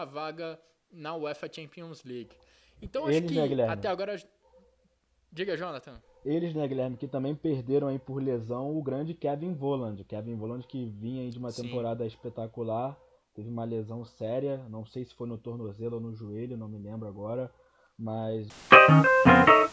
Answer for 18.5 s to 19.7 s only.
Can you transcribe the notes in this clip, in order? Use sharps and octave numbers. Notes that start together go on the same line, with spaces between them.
G4 C5 D5 D#5
D#3 C#4 D#4
C5
F2 C#3 B3 C4 F4 A#4
D#4 A4 A#4 C#5 D#5 E5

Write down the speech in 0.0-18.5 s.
vaga na UEFA Champions League. Então acho Eles, que né, até agora. Diga, Jonathan. Eles, né, Guilherme, que também perderam aí por lesão o grande Kevin Voland. Kevin Voland que vinha aí de uma Sim. temporada espetacular teve uma lesão séria, não sei se foi no tornozelo ou no joelho, não me lembro agora, mas